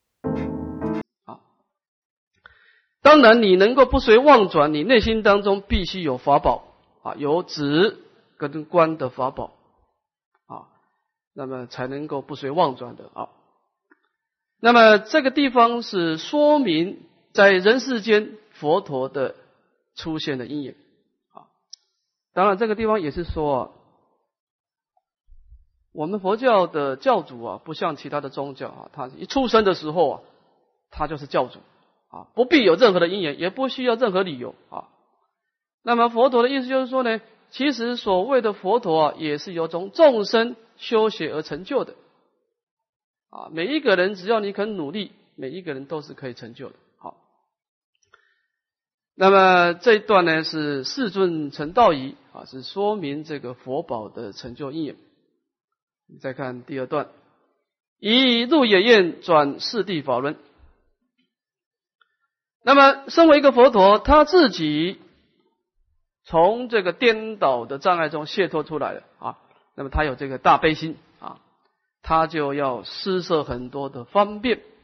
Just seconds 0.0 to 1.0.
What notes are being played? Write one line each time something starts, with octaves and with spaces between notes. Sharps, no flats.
E1 D#2 D#3 A3 C4
E3 A3 D#4